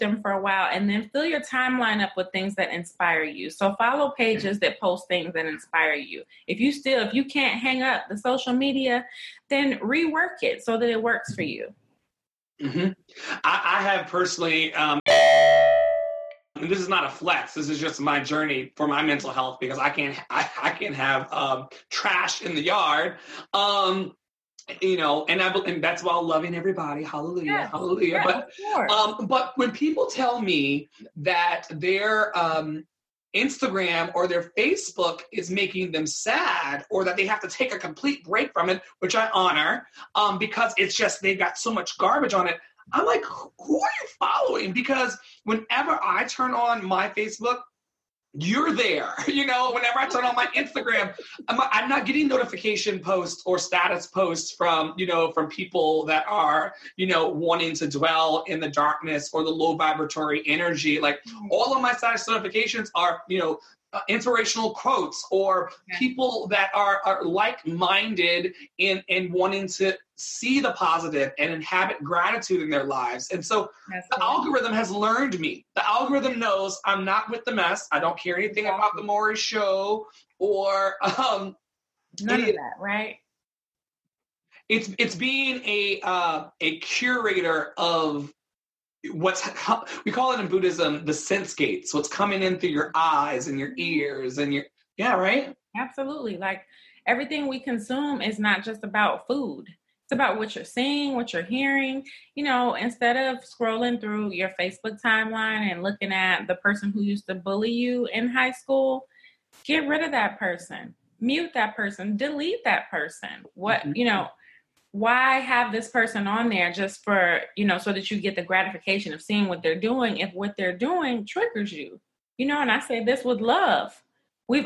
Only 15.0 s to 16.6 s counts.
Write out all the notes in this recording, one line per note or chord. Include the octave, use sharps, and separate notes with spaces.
D5 E5